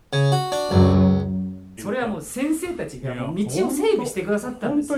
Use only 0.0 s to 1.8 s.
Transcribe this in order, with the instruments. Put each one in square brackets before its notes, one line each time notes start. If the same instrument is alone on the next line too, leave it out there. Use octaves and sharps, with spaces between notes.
[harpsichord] C#3
F#4
D4
[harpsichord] C#2 [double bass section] F#2 F#3